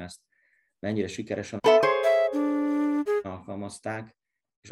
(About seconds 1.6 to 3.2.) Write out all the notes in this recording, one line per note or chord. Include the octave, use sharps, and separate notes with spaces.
B3 A4 E5
G#4 C5 C#5
E5
D4
G#4